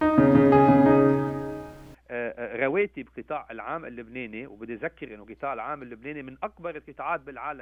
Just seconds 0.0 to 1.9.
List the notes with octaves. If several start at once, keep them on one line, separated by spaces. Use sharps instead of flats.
D#4
C#3
C#3
G#4
C#3
D#4